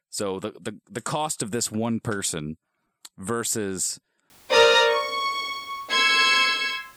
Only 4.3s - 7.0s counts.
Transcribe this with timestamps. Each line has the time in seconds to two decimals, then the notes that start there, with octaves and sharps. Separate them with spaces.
4.52 A#4 C5 D5 A#5 D#6 F6
4.88 C#6
5.90 C6 E6 G#6 C#7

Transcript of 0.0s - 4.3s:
So the the, the cost of this one person versus